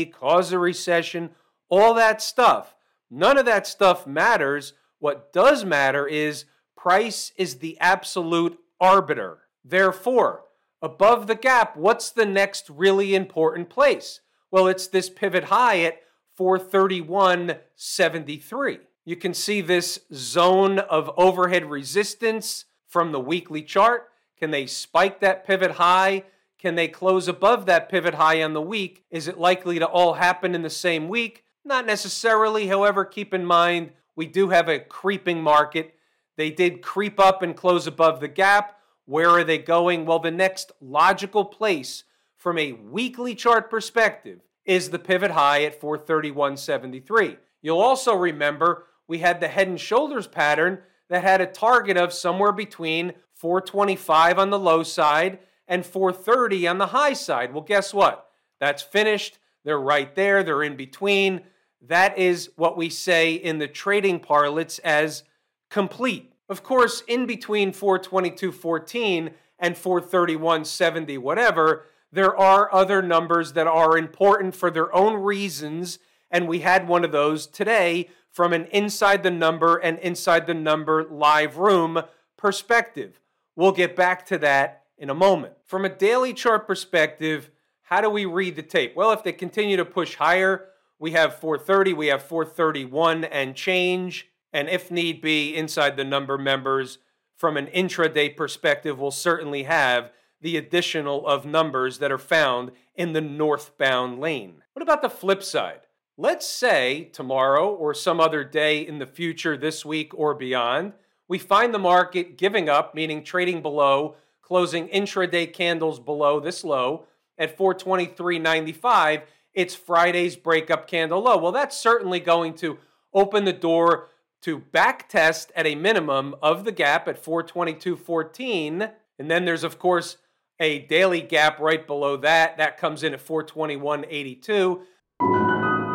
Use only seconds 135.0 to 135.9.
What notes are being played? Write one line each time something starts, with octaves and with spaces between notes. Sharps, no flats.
A1 G#2 F#3 B5
F#6
F#6
D#6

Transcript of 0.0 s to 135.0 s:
cause a recession, all that stuff. None of that stuff matters. What does matter is price is the absolute arbiter. Therefore, above the gap, what's the next really important place? Well, it's this pivot high at 431.73. You can see this zone of overhead resistance from the weekly chart. Can they spike that pivot high? Can they close above that pivot high on the week? Is it likely to all happen in the same week? Not necessarily. However, keep in mind we do have a creeping market. They did creep up and close above the gap. Where are they going? Well, the next logical place from a weekly chart perspective is the pivot high at 431.73. You'll also remember we had the head and shoulders pattern that had a target of somewhere between 425 on the low side and 430 on the high side. Well, guess what? That's finished. They're right there, they're in between. That is what we say in the trading parlance as complete. Of course, in between 422.14 and 431.70, whatever, there are other numbers that are important for their own reasons. And we had one of those today from an inside the number and inside the number live room perspective. We'll get back to that in a moment. From a daily chart perspective, how do we read the tape? Well, if they continue to push higher, we have 430, we have 431 and change. And if need be, inside the number members, from an intraday perspective, we'll certainly have the additional of numbers that are found in the northbound lane. What about the flip side? Let's say tomorrow or some other day in the future, this week or beyond, we find the market giving up, meaning trading below, closing intraday candles below this low at 423.95. It's Friday's breakup candle low. Well, that's certainly going to open the door to back test at a minimum of the gap at 422.14. And then there's, of course, a daily gap right below that. That comes in at 421.82.